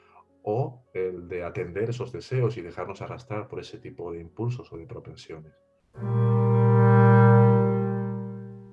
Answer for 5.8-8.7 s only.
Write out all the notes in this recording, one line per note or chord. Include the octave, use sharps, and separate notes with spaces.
A#2 G3